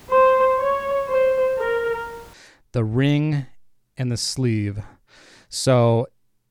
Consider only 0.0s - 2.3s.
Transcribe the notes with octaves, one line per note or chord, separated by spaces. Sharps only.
C5
C#5
C5
A#4